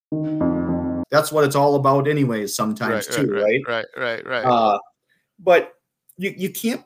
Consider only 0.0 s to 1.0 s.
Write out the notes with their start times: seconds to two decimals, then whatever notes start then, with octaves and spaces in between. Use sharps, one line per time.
0.12 D#3
0.41 F2
0.68 F2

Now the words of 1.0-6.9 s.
that's what it's all about, anyways. Sometimes right, too, right? Right, right, right. right. Uh, but you you can't